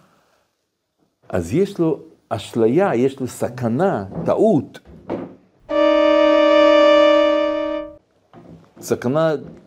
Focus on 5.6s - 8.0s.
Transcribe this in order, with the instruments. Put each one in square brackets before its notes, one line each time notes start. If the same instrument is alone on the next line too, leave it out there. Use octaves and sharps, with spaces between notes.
[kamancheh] D#4 D5